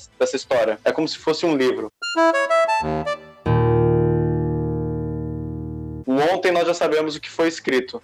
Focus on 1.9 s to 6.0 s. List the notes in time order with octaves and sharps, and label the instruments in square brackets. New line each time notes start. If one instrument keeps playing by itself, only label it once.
[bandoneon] F6
E4
C#5
E5
A5
D#2
D5
[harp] D#2 A#2